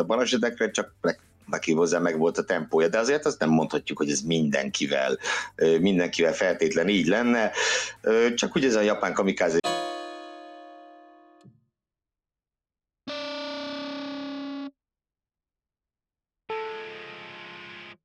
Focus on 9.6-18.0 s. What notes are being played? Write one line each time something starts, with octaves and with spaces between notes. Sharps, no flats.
D#4 F4 B4 C#5 B5 C#6
C#4 D5
F3 G#3 A4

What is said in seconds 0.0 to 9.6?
balesetekre, csak neki hozzá meg volt a tempója, de azért azt nem mondhatjuk, hogy ez mindenkivel, mindenkivel feltétlen így lenne, csak ugye ez a japán kamikáze